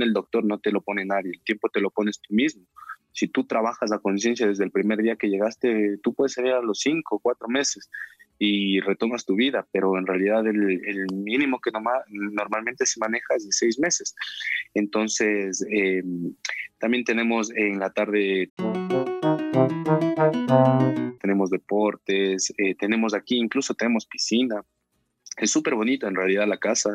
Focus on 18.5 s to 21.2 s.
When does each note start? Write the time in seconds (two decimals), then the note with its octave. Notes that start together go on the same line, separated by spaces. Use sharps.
18.59 A2 F#3
18.75 F#4
18.90 C3 F#4
19.06 F#4
19.22 D#3 F#4
19.39 D#4
19.53 C3 E3
19.70 E3
19.85 D#3 E3
20.01 E4
20.17 D#3 E4
20.34 B3
20.48 C3 B3
20.65 B3
20.80 D#4
20.96 B2